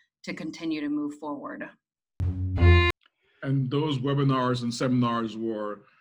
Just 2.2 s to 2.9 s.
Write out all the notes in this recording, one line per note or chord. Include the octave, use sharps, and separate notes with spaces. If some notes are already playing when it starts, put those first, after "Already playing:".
Already playing: F#2
F2 F4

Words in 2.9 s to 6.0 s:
And those webinars and seminars were